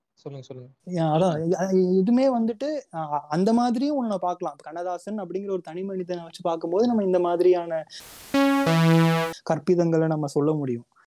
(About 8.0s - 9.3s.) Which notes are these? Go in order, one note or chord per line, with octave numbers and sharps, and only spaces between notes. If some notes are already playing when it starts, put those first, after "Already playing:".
C#4
E3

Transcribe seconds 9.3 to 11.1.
கற்பிதங்களை நம்ம சொல்ல முடியும்.